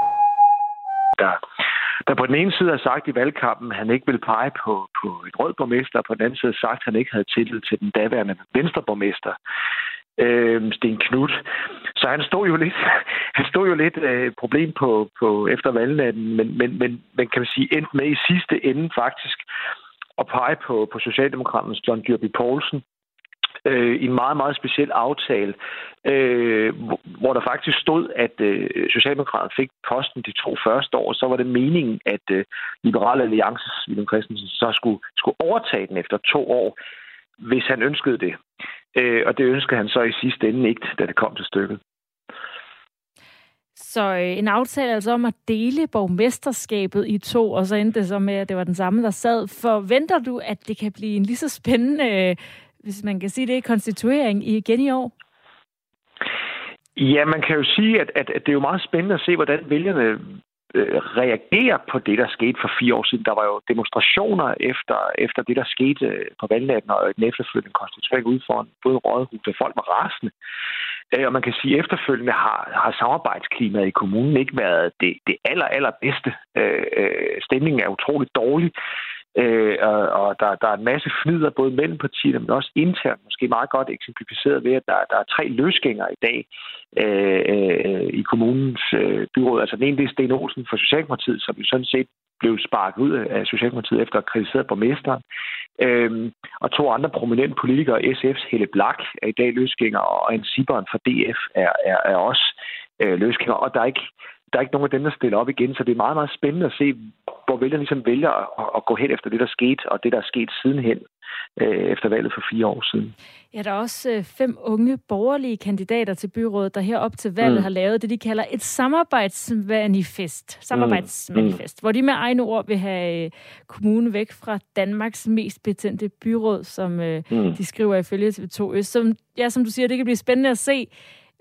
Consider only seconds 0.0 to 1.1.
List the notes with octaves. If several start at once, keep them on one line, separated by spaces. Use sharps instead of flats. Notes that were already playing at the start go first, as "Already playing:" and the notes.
Already playing: G#5
G5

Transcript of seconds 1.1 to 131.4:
der, der på den ene side har sagt i valgkampen, at han ikke vil pege på, på et rød borgmester, og på den anden side sagt, at han ikke havde tillid til den daværende venstreborgmester øh, Sten Knut. Så han stod jo lidt, han stod jo lidt øh, problem på, på efter valgnatten, men, men, men, men kan man sige, endte med i sidste ende faktisk at pege på, på Socialdemokraternes John Dyrby Poulsen øh, i en meget, meget speciel aftale, øh, hvor der faktisk stod, at øh, Socialdemokraterne fik posten de to første år, så var det meningen, at øh, Liberale Alliances William Christensen så skulle, skulle overtage den efter to år, hvis han ønskede det. Øh, og det ønskede han så i sidste ende ikke, da det kom til stykket. Så øh, en aftale altså om at dele borgmesterskabet i to, og så endte det så med, at det var den samme, der sad. Forventer du, at det kan blive en lige så spændende, øh, hvis man kan sige det, konstituering igen i år? Ja, man kan jo sige, at, at, at det er jo meget spændende at se, hvordan vælgerne øh, reagerer på det, der skete for fire år siden. Der var jo demonstrationer efter, efter det, der skete øh, på valgnatten og den efterfølgende konstituering ud foran både Rådhuset. Folk var rasende. Øh, og man kan sige, at efterfølgende har, har samarbejdsklimaet i kommunen ikke været det, det aller, aller bedste. Øh, øh, stemningen er utroligt dårlig. Øh, og og der, der er en masse fnider, både mellem partierne, men også internt, måske meget godt eksemplificeret ved, at der, der er tre løsgængere i dag øh, øh, i kommunens øh, byråd. Altså den ene, det er Sten Olsen for Socialdemokratiet, som jo sådan set blev sparket ud af Socialdemokratiet efter at have kritiseret borgmesteren. Øhm, og to andre prominente politikere, SF's Helle Blak er i dag løsgænger, og en Siberen fra DF er, er, er også øh, løsgænger. Og der er ikke der er ikke nogen af dem, der stiller op igen, så det er meget, meget spændende at se, hvor vælgerne ligesom vælger at, at gå hen efter det, der skete, og det, der er sket sidenhen øh, efter valget for fire år siden. Ja, der er også øh, fem unge borgerlige kandidater til byrådet, der her op til valget mm. har lavet det, de kalder et samarbejdsmanifest. Samarbejdsmanifest, mm. hvor de med egne ord vil have øh, kommunen væk fra Danmarks mest betændte byråd, som øh, mm. de skriver ifølge TV2 Øst. Som, ja, som du siger, det kan blive spændende at se,